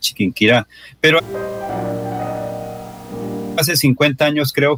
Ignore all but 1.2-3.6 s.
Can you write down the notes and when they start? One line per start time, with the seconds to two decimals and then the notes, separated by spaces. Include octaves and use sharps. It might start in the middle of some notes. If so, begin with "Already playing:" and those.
Already playing: A#1 A2 G3 G4
1.34 C5 D#5
1.61 G5
1.69 A#1 A#2 F#3 D5 F#5
2.04 G5
2.12 F#5
2.19 D#5
2.27 D5 F#5
3.09 A#1 A#2 G3 A#3